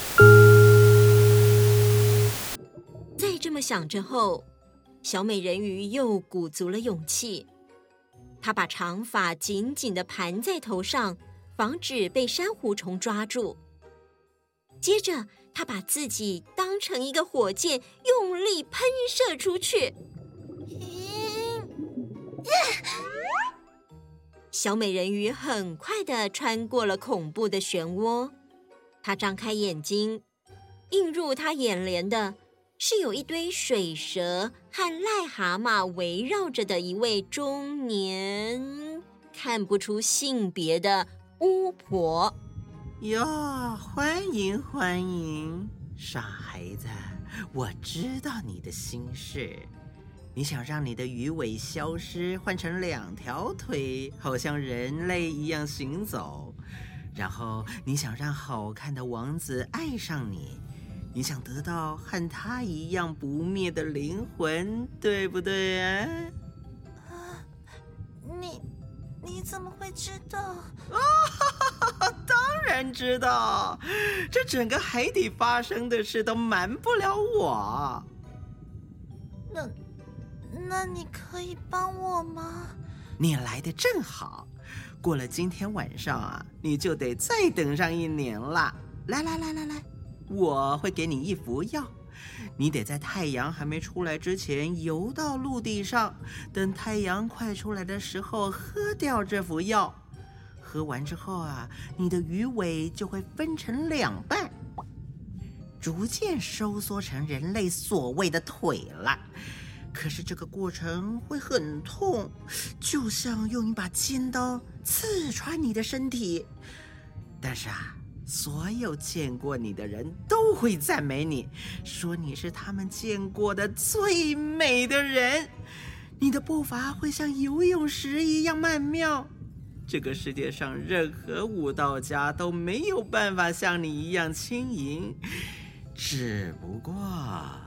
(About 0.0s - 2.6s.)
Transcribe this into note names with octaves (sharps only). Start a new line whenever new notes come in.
A2 G#4 F6